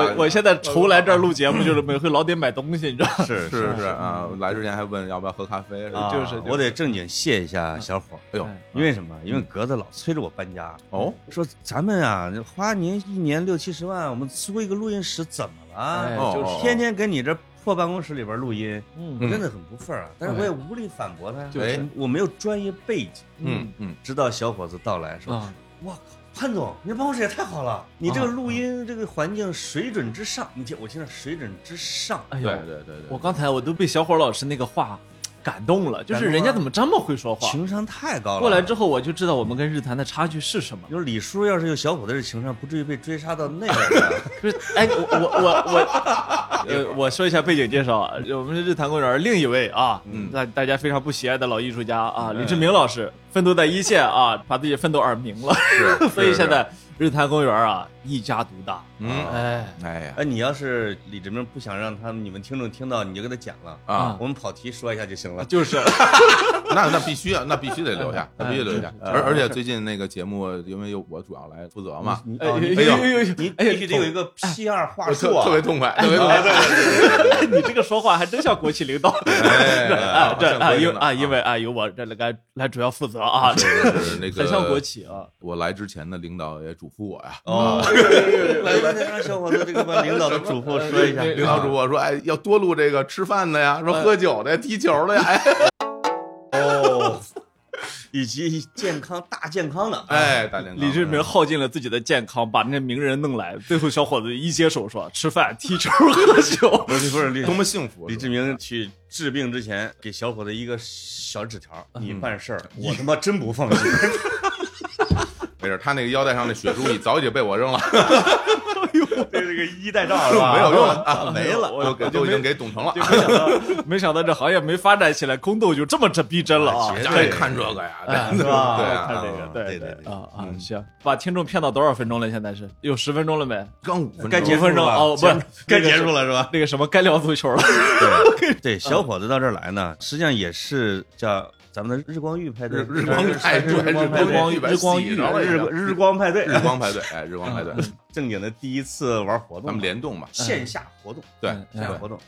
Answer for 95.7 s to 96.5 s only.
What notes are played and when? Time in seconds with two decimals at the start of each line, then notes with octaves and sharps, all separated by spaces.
95.80 A3 C#4
96.04 E3 F#3 A4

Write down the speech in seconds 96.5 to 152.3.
哦，以及健康大健康的，哎，大健康。李志明耗尽了自己的健康，把那些名人弄来，最后小伙子一接手说吃饭、踢球、喝酒。不是不是李多么幸福！李志明去治病之前给小伙子一个小纸条，你办事儿，我他妈真不放心。没事，他那个腰带上的血珠已早已经被我扔了，对这个一带 照是吧？没有用了 啊，没了。我都已经给董成了。没想到，没想到这行业没发展起来，宫斗就这么这逼真了啊！家绝对看这个呀，哎对啊看这个，啊对对啊啊，嗯行，把听众骗到多少分钟了？现在是有十分钟了没？刚五分钟，该结束五分钟哦，不是该结束了是吧？那个什么该聊足球了。对对，小伙子到这儿来呢，实际上也是叫咱们的日光浴派对，日日光派对日光派对日光日日光派对，日光派对，哎，日光派对，正经的第一次玩活动嘛，咱们联动嘛，线下活动，对，嗯线下活动。